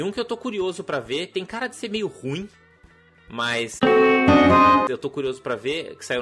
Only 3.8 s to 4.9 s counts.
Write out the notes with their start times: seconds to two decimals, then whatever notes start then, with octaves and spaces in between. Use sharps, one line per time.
3.83 C4 F#4 A4
4.28 C#4 D4 D#5
4.50 G#3 C5 D#5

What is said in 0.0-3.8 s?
um que eu tô curioso pra ver, tem cara de ser meio ruim, mas